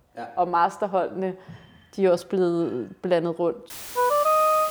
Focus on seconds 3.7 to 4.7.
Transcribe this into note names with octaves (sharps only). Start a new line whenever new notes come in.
B4
D5
D#5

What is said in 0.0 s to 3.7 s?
Ja. Og masterholdene, de er også blevet blandet rundt.